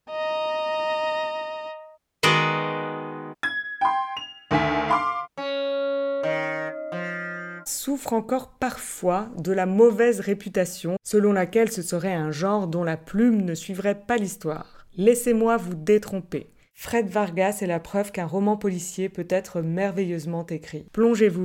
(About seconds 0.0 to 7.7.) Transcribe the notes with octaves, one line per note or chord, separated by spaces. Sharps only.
D#5 A#5
D#3 G#3 B3 F#4 G#4 D5
G#6
G5 C6
F7
D2 D#3 G#5 B6
F5 C6 D6
C#4
D#3
F3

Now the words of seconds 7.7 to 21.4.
souffrent encore parfois de la mauvaise réputation selon laquelle ce serait un genre dont la plume ne suivrait pas l'histoire. Laissez-moi vous détromper. Fred Vargas est la preuve qu'un roman policier peut être merveilleusement écrit. Plongez-vous